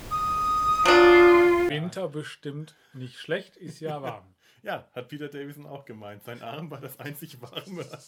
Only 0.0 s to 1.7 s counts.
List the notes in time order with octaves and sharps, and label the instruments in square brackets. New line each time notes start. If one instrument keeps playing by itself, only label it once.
[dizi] D#6
[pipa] F#3 D4 [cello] F4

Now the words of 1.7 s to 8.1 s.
Winter bestimmt nicht schlecht, ist ja warm. Ja, hat Peter Davison auch gemeint. Sein Arm war das einzig Warme,